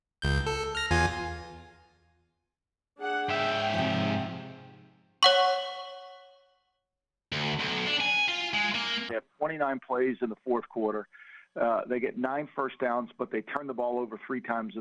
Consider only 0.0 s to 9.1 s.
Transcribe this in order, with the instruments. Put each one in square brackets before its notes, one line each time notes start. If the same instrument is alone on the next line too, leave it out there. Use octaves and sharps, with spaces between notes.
[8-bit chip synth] C#2 G6
A4
F6 A#6
E2 F4 G#5
[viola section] D4 G#4 F#5
[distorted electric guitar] G#2 E5 [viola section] G5
[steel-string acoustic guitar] C3 F3
[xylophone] C#5 F#5 C#6
[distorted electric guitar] D2
B1
D4
G#5
F4
G#3
A#3